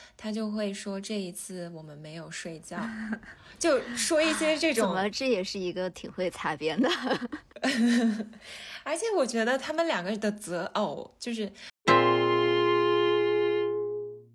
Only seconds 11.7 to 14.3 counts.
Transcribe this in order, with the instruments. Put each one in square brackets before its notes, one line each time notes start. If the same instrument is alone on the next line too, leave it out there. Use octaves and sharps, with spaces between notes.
[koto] A#2 C4 E5 [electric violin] F4 C6 [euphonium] G#4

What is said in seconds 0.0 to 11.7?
他就会说这一次我们没有睡觉，就说一些这种。怎么这也是一个挺会擦边的？而且我觉得他们两个的择偶就是